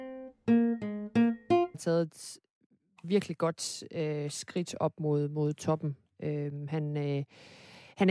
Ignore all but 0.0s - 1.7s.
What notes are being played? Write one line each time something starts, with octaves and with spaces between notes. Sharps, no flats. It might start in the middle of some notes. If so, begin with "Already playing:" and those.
Already playing: C4
A#3
G#3
A#3
F4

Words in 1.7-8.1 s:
taget et virkelig godt øh, skridt op mod, mod toppen. Øh, han, øh, han